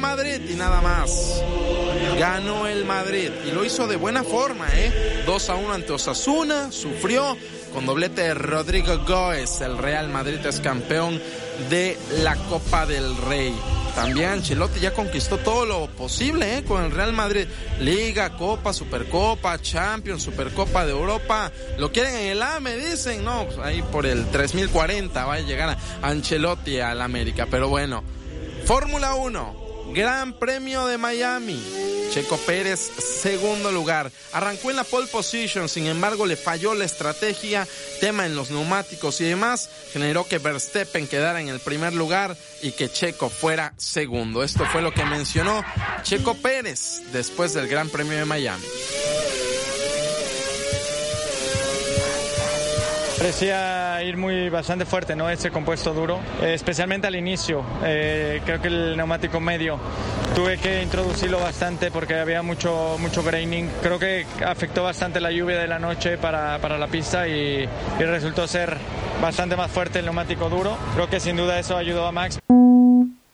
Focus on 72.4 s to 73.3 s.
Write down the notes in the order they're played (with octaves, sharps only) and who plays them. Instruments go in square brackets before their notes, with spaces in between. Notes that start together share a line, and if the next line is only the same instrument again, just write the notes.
[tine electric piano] B3